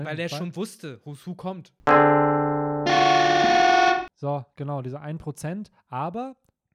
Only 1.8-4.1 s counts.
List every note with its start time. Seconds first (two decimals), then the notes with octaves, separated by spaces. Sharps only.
1.87 D3 C4 G#4
2.87 F4 F#4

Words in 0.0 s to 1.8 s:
Weil er schon wusste, Who kommt.